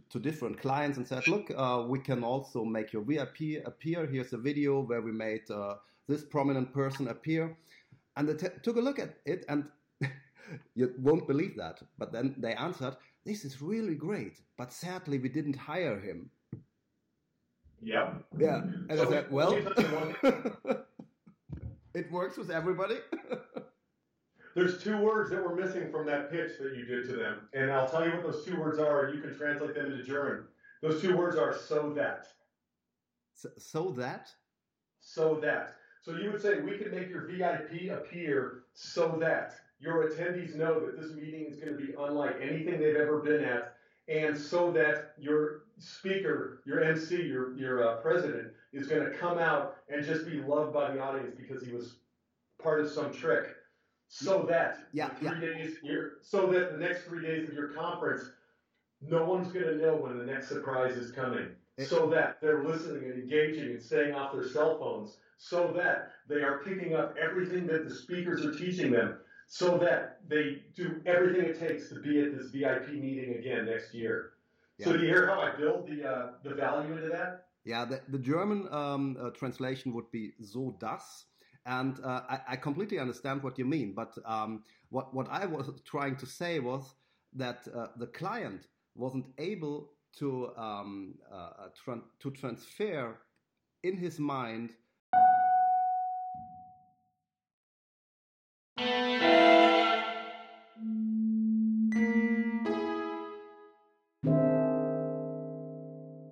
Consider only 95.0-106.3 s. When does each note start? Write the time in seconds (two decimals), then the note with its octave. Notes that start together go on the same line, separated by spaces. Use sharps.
95.13 F#5
98.78 A3 B3
99.21 E4 B4 E5 F5 G5
100.78 A3
101.92 A#3 B6
102.65 E4 G#4 G#5
104.23 D#3 C4 D4 G#4 C5 E5